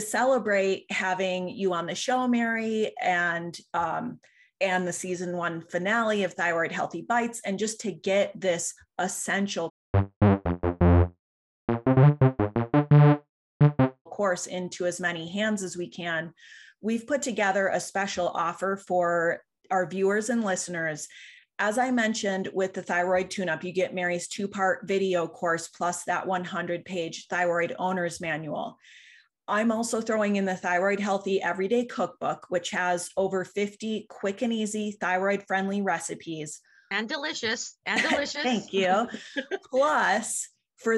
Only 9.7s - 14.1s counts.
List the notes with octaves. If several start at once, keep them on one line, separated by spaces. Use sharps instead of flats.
G2
G#2
G2
F2
F2
F2
A#2
C3
C3
D3
C3
G#2
A#2
D3
D3
D3
C3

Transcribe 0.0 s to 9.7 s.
celebrate having you on the show, Mary, and um, and the season one finale of Thyroid Healthy Bites, and just to get this essential